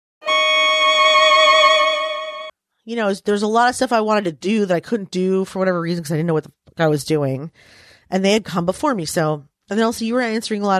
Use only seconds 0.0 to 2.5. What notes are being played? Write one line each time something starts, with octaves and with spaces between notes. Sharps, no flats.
D#5 C#6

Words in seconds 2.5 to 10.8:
you know there's a lot of stuff i wanted to do that i couldn't do for whatever reason because i didn't know what the fuck i was doing and they had come before me so and then also you were answering a lot